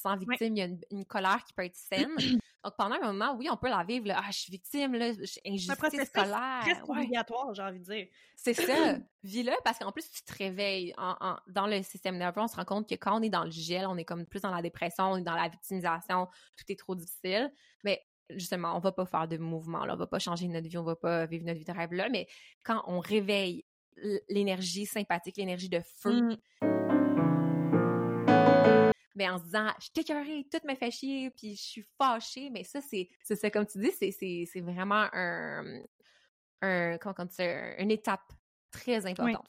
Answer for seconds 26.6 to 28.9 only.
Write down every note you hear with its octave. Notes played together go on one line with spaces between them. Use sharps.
A2 F#3 C#4 D#4
C4 D4
C#3 E3
A#2 F3
A2 E3 B3 C#4
B3 C#4
A3 B3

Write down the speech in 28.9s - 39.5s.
ben en se disant je suis écœurée, tout me fait chier, puis je suis fâchée, mais ça c'est c'est ça comme tu dis, c'est c'est c'est vraiment un un comment dit une étape très importante.